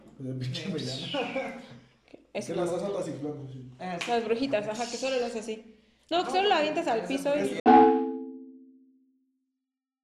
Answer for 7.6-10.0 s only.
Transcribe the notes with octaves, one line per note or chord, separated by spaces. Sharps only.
B3 C4 E4 A4 F#5 G#5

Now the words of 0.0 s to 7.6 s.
El pinche. Eso, Que las azotas inflando, sí. Ah, sí. Las brujitas, ajá, que solo las así. No, que solo la avientas al piso Es y.